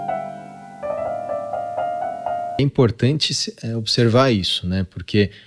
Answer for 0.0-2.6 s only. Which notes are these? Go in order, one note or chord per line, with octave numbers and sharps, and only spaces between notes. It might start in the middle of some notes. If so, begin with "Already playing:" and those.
Already playing: D3 G3 F5 G5
E5 F#5
D5
D#5
E5
D#5 F5
D5 E5
D#5 F5
D#5 F5
E5 F#5
D#5 F5